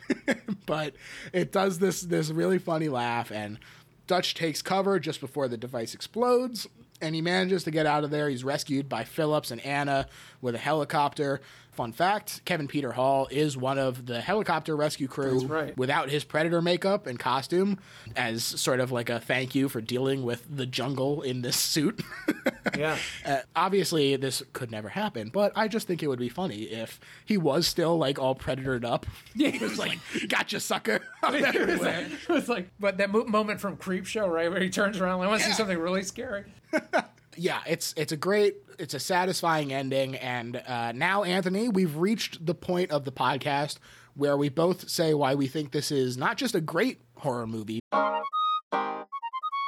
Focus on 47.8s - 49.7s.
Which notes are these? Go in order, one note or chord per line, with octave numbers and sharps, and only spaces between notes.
G#3 C#4 F4 A#4 D#5 C#6
C6
A#5
C#6
D#6
D#3 G#3 C4 G4
C#6
A#5
C6
D#6
C#6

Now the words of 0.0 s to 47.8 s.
but it does this this really funny laugh and Dutch takes cover just before the device explodes and he manages to get out of there. He's rescued by Phillips and Anna with a helicopter. Fun fact, Kevin Peter Hall is one of the helicopter rescue crew right. without his predator makeup and costume as sort of like a thank you for dealing with the jungle in this suit. Yeah. Uh, obviously, this could never happen, but I just think it would be funny if he was still like all predatored up. Yeah. He was like, "Gotcha, sucker!" it, was like, it was like, but that mo- moment from Creepshow, right, where he turns around, like, I want to see something really scary. yeah, it's it's a great, it's a satisfying ending, and uh, now Anthony, we've reached the point of the podcast where we both say why we think this is not just a great horror movie,